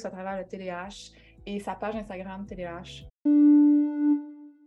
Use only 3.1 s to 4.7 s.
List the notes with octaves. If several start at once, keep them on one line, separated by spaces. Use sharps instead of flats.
D4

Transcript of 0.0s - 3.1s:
à travers le TDAH et sa page Instagram TDAH